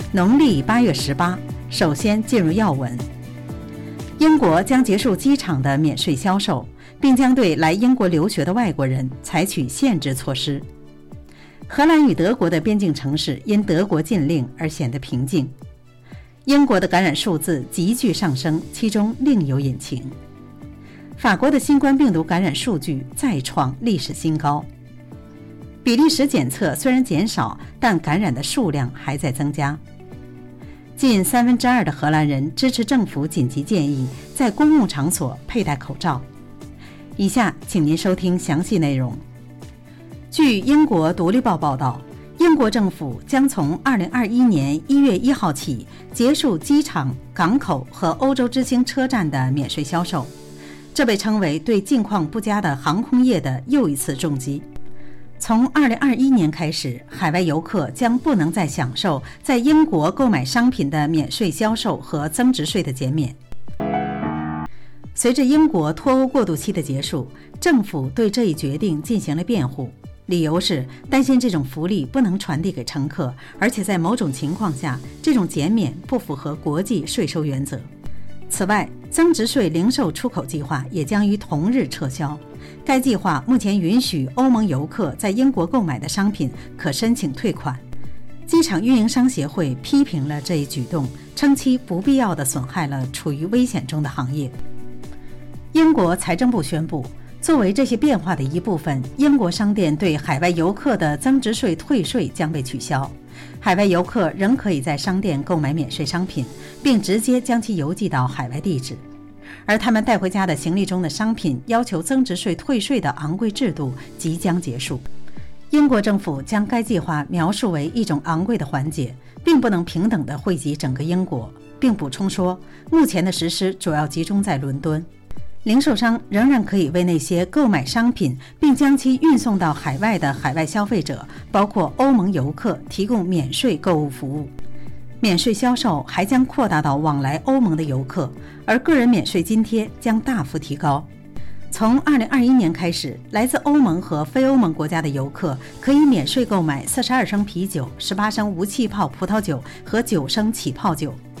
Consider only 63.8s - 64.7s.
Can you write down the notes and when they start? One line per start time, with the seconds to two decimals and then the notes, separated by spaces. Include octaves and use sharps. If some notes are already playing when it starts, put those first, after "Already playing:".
Already playing: C#2 C#3 E3 E5
63.94 F#5
64.22 D#2 D#3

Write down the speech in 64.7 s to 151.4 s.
随着英国脱欧过渡期的结束，政府对这一决定进行了辩护。理由是担心这种福利不能传递给乘客，而且在某种情况下，这种减免不符合国际税收原则。此外，增值税零售出口计划也将于同日撤销。该计划目前允许欧盟游客在英国购买的商品可申请退款。机场运营商协会批评了这一举动，称其不必要地损害了处于危险中的行业。英国财政部宣布。作为这些变化的一部分，英国商店对海外游客的增值税退税将被取消。海外游客仍可以在商店购买免税商品，并直接将其邮寄到海外地址。而他们带回家的行李中的商品要求增值税退税的昂贵制度即将结束。英国政府将该计划描述为一种昂贵的环节，并不能平等地惠及整个英国，并补充说，目前的实施主要集中在伦敦。零售商仍然可以为那些购买商品并将其运送到海外的海外消费者，包括欧盟游客，提供免税购物服务。免税销售还将扩大到往来欧盟的游客，而个人免税津贴将大幅提高。从2021年开始，来自欧盟和非欧盟国家的游客可以免税购买42升啤酒、18升无气泡葡萄酒和9升起泡酒。